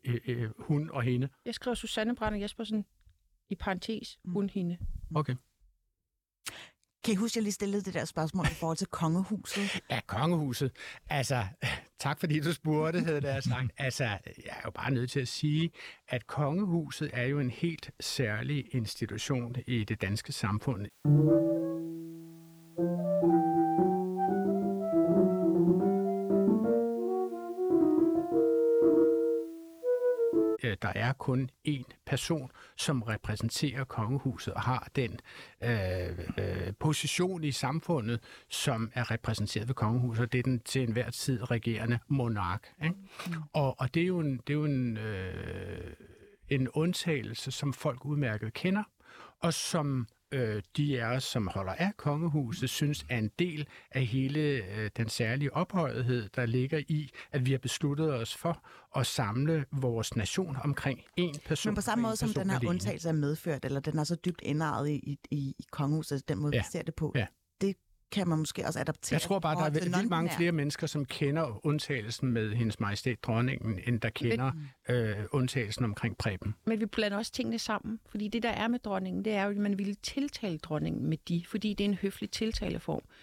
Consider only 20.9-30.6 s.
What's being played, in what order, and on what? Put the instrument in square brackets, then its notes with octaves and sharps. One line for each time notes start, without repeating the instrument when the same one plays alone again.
[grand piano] D3
D#3
[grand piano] E3 [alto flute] D5
[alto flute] D5
C5
C#5
[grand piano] F3 [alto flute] C5
[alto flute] D#5
D5
[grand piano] F3 [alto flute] G#5
[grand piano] E3 [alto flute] G5
[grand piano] E3
F#3
[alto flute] G5
[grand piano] G3 [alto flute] F#5
[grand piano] G3 [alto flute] E5
[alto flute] F5
[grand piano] G3
[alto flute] E5
[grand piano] E3
F3
G3
F#3
E3
F3
F#3
[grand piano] G3 [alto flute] F#5
[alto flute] F5
[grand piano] G3 [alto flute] E5
[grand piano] A3
[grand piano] A#3 [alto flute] D5
[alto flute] F4
F#4
F4
F#4
[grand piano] E4
D#4
E4
F4
[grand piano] E4 [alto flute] A#4
[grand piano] E4
D#4
E4
[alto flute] B4
B4
A#4
[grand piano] E4 [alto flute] A4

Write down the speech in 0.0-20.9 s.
øh, øh, hun og hende? Jeg skriver Susanne Brander Jespersen i parentes, hun, hende. Okay. Kan I huske, at jeg lige stillede det der spørgsmål i forhold til kongehuset? Ja, kongehuset. Altså, tak fordi du spurgte, havde jeg sagt. Altså, jeg er jo bare nødt til at sige, at kongehuset er jo en helt særlig institution i det danske samfund.